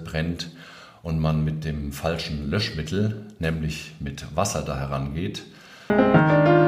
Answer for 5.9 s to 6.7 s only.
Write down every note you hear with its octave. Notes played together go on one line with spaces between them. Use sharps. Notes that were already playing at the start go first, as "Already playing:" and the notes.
Already playing: C2 G#3
C4
D#3
D4
F4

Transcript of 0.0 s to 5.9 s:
brennt, und man mit dem falschen Löschmittel, nämlich mit Wasser da herangeht,